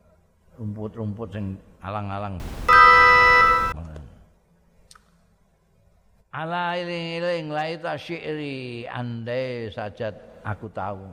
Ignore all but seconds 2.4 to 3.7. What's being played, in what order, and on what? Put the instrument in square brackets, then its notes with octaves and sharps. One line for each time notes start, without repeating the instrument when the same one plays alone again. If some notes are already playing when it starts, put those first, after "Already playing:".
[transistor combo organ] B4 E6 [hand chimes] D#6 G6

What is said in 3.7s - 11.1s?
banget. Ala iling-iling laita syi'ri andai saja aku tahu.